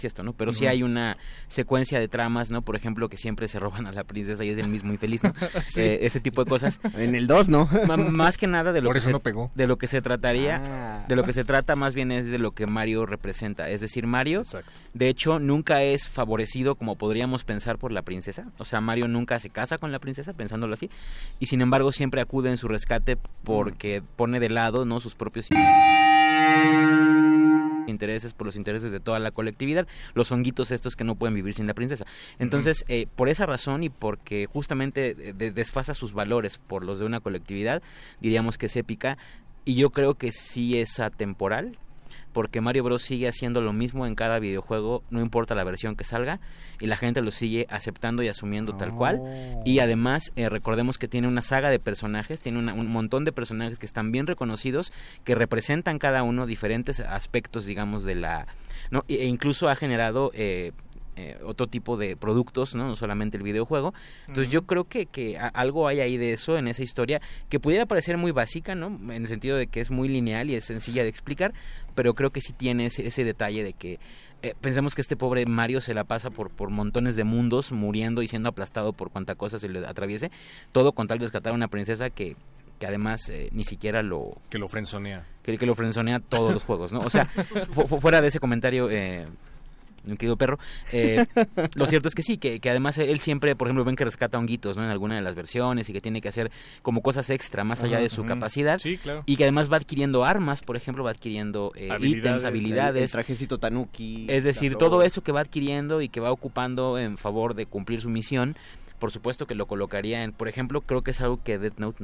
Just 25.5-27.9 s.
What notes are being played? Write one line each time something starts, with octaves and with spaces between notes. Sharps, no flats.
D#4 G5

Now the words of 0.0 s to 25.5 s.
y esto, ¿no? Pero sí Ujú. hay una secuencia de tramas, ¿no? Por ejemplo, que siempre se roban a la princesa y es el mismo infeliz, ¿no? Sí. Eh, este tipo de cosas. En el 2, ¿no? Más que nada de lo Por que eso se, no pegó. de lo que se trataría Ah. de lo que se trata más bien es de lo que Mario representa es decir Mario Exacto. de hecho nunca es favorecido como podríamos pensar por la princesa o sea Mario nunca se casa con la princesa pensándolo así y sin embargo siempre acude en su rescate porque pone de lado no sus propios